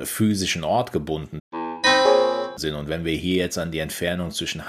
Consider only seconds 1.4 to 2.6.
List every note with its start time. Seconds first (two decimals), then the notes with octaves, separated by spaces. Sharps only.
1.52 E2
1.84 C4 D#4 C5 B5
2.05 A#2 G#4 C#5